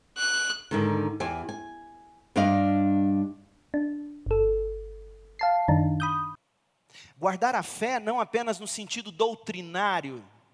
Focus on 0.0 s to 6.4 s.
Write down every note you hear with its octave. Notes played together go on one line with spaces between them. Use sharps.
F#6
G#2 D3 D#3
E2 G4 G#5
G#5
G2 G3 D4 D#5 F5
D4
G1 A4
F5 A5 C7
F#2 D#3 D4 D#4
B5 D#6 G6